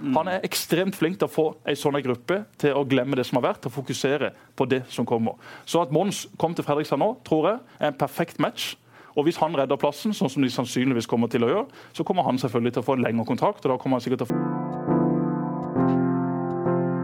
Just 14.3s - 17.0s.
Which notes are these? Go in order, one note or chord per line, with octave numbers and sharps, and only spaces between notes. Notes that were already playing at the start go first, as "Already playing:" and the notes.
Already playing: D3 F3 B3 E4
D3 F3 B3 E4
C3 F3 C4 F4
C3 F3 C4 F4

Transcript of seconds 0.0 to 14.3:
Han er ekstremt flink til å få en sånn gruppe til å glemme det som har vært, og fokusere på det som kommer. Så at Mons kom til Fredrikstad nå, tror jeg er en perfekt match. Og Hvis han redder plassen, sånn som de sannsynligvis kommer til å gjøre, så kommer han selvfølgelig til å få en lengre kontrakt, og da kommer han sikkert til å